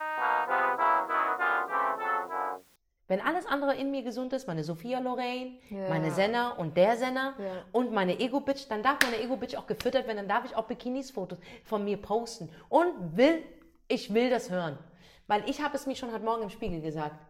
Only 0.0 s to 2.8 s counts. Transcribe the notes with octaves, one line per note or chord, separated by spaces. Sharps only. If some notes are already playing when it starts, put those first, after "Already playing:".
Already playing: D#4
B2 F#3 A#3
C3 F3 G#3 B3
E2 C#3 F#3 A#3 E4
F#2 D#3 F#3 B3 E4
F#2 D3 G3 B3 F4
C#3 E3 A3 C4 G4
F2 C#3 F#3 A4
F#2 D3 F3 E4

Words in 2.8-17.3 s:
Wenn alles andere in mir gesund ist, meine Sophia Loraine, Ja. meine Senna und der Senna Ja. und meine Ego-Bitch, dann darf meine Ego-Bitch auch gefüttert werden, dann darf ich auch Bikinis-Fotos von mir posten. Und will, ich will das hören. Weil ich habe es mir schon heute Morgen im Spiegel gesagt.